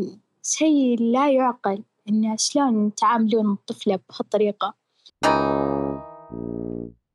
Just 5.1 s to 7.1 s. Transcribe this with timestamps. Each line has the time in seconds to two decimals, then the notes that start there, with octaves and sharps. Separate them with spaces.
5.23 C#2 D#3 E3 D#4
6.31 A#1